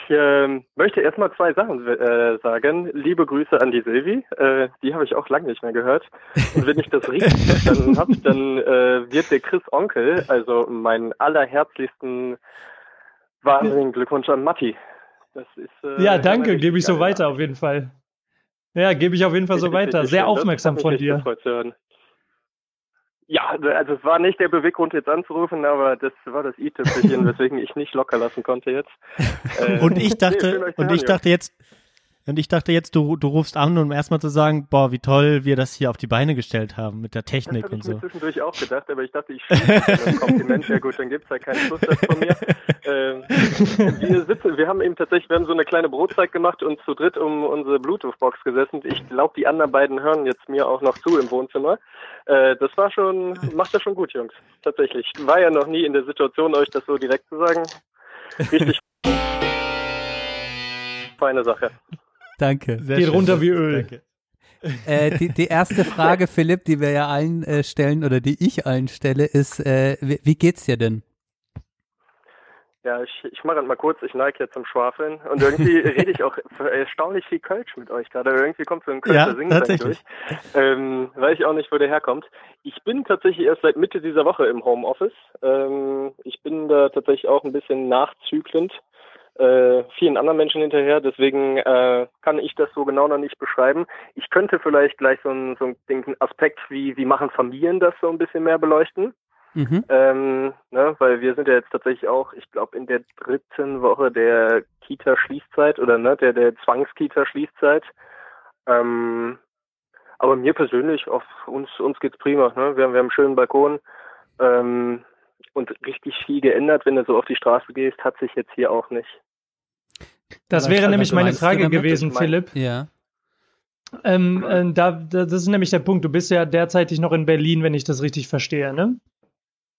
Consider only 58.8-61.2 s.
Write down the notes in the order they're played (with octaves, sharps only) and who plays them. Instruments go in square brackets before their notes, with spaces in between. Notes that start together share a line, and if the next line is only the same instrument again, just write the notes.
[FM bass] A1 [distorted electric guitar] C3 F3 [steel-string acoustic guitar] C4 D4 A4
[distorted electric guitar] B2 B3 [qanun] A#4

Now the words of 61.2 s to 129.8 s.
feine Sache. Danke. Sehr Geht schön. runter wie Öl. Danke. Äh, die, die erste Frage, Philipp, die wir ja allen äh, stellen oder die ich allen stelle, ist, äh, wie, wie geht's dir denn? Ja, ich, ich mache halt mal kurz, ich neige jetzt zum Schwafeln und irgendwie rede ich auch erstaunlich viel Kölsch mit euch gerade. Irgendwie kommt so ein Kölscher Ja, tatsächlich. durch. Ähm, weiß ich auch nicht, wo der herkommt. Ich bin tatsächlich erst seit Mitte dieser Woche im Homeoffice. Ähm, ich bin da tatsächlich auch ein bisschen nachzüglend. Äh, vielen anderen Menschen hinterher, deswegen äh, kann ich das so genau noch nicht beschreiben. Ich könnte vielleicht gleich so einen, so einen Aspekt, wie, wie machen Familien das so ein bisschen mehr beleuchten. Mhm. Ähm, ne, weil wir sind ja jetzt tatsächlich auch, ich glaube, in der dritten Woche der Kita-Schließzeit oder ne, der, der Zwangskita-Schließzeit. Ähm, aber mir persönlich, auf uns, uns geht's prima. Ne? Wir, haben, wir haben einen schönen Balkon ähm, und richtig viel geändert, wenn du so auf die Straße gehst, hat sich jetzt hier auch nicht. Das wäre nämlich meine Frage damit? gewesen, Philipp. Ja. Ähm, äh, da, da, das ist nämlich der Punkt. Du bist ja derzeitig noch in Berlin, wenn ich das richtig verstehe, ne?